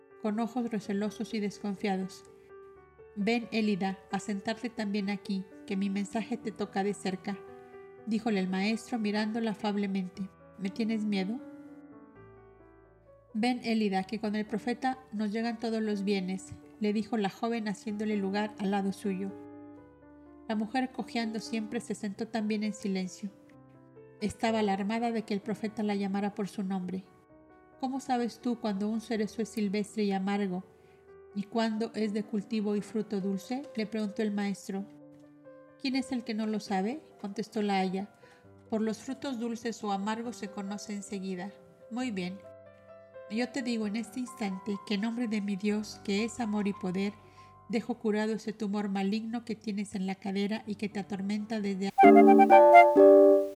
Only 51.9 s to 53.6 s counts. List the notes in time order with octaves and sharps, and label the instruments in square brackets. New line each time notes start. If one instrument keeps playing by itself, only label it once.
[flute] G5
[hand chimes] A3 D4 G4 [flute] F5
[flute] F5
G5
G5
[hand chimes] F4 D5 A5 [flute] G5
[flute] F5
[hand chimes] D4 G4 D5